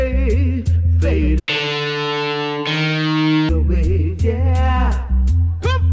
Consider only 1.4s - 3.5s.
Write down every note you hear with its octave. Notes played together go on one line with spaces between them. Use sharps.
D3
D#3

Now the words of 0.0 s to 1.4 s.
Fade